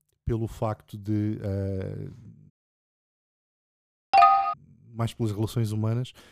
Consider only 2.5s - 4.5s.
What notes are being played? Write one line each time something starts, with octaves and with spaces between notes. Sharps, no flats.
F5 G5 D#6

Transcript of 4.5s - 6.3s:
mais pelas relações humanas,